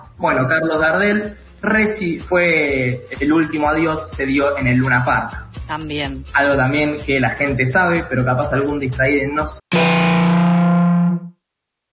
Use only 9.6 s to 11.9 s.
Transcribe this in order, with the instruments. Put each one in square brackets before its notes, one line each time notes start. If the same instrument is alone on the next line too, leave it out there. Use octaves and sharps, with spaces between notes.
[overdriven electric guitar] F3 B4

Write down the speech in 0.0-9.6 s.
Bueno, Carlos Gardel reci- fue el último adiós, se dio en el Luna Park También. algo también que la gente sabe, pero capaz algún distraído no,